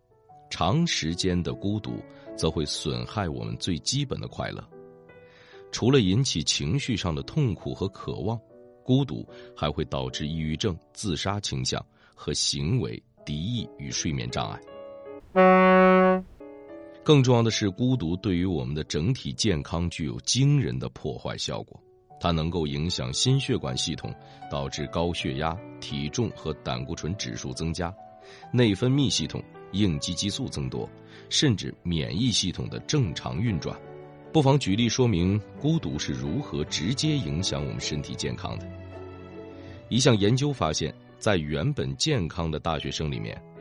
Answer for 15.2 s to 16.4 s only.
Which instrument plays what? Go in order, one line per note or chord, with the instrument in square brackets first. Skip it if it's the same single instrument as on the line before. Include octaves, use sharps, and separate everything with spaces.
[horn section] F#3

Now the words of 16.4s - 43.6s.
更重要的是，孤独对于我们的整体健康具有惊人的破坏效果。它能够影响心血管系统，导致高血压、体重和胆固醇指数增加；内分泌系统、应激激素增多，甚至免疫系统的正常运转。不妨举例说明孤独是如何直接影响我们身体健康的。一项研究发现，在原本健康的大学生里面，